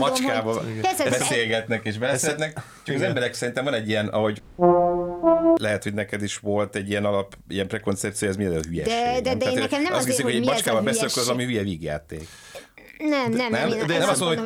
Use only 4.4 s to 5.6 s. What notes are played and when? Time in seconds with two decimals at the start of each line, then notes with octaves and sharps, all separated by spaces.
4.60 F3
5.23 E4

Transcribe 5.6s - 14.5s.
lehet, hogy neked is volt egy ilyen alap, ilyen prekoncepció, ez mi a hülyeség. De, de, de én nekem nem azért, hogy, hogy egy macskával beszélek, az ami hülye vígjáték. Nem, nem, nem. nem, de nem azt mondom, hogy